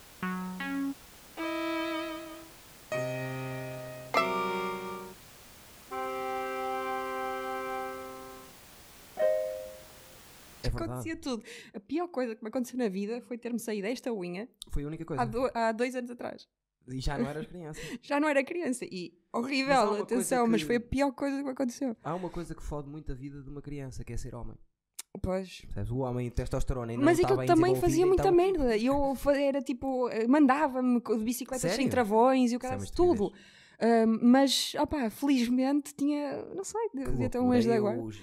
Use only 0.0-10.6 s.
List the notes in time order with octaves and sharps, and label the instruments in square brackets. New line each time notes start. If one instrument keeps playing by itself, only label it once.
[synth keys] F#3
C#4
[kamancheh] E4 D#5
[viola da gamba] C3 [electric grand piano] D#5
[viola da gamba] F#3 G3 A#4 [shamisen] C4 E5 [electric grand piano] D6 C7
[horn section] C4 G4
[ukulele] C5 D#5 F#5